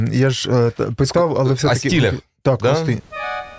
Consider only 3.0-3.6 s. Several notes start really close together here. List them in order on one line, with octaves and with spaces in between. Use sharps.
D#5 D5 G#5 F#5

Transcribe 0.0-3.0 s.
Я ж питав, але все-таки. стилях, Так, да?